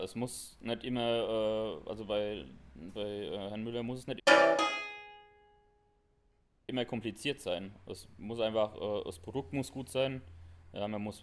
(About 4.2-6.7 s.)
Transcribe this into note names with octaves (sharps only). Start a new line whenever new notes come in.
C3 E3 C#4 D5
G#4